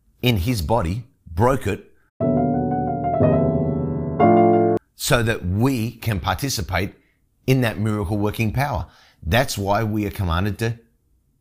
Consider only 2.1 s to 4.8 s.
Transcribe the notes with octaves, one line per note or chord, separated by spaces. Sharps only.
E1 D#2 D3 F#3 B3 E5
F5
F#5
F#5
F5
F5
E5
F1 D#2 C#3 F#3 B3 D#5
E5
A2 F3 A3 D4 F4 F5
F5
F5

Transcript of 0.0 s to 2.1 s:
in his body, broke it,